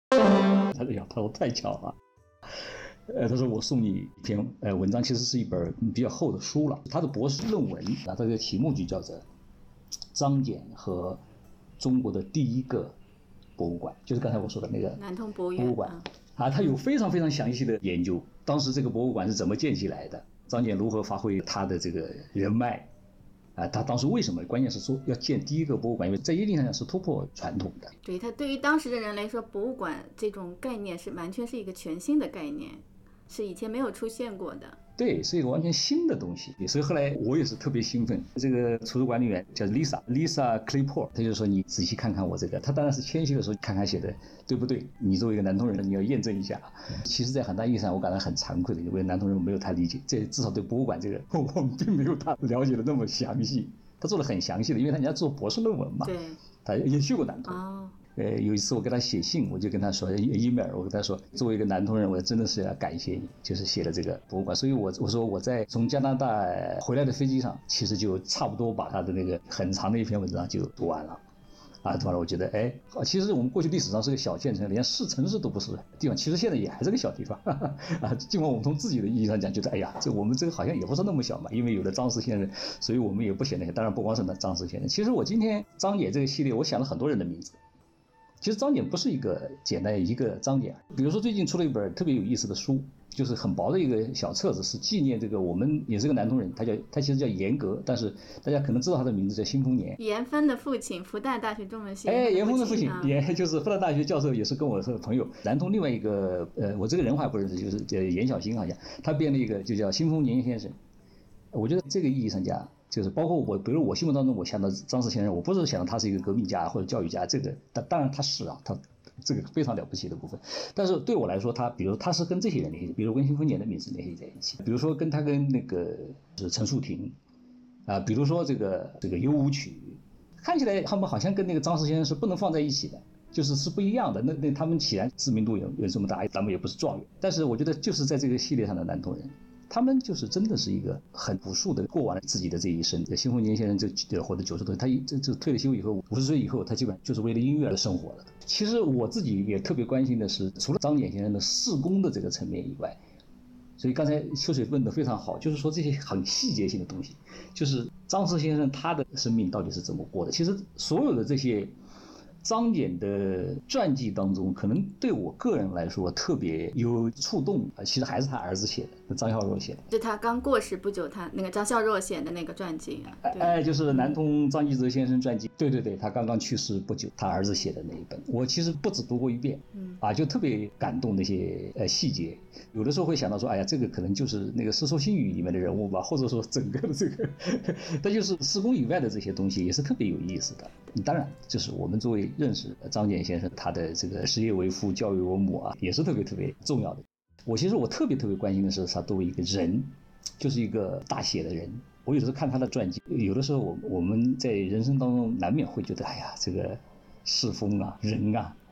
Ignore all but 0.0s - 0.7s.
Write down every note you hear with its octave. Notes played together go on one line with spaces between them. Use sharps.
C4
A3
G3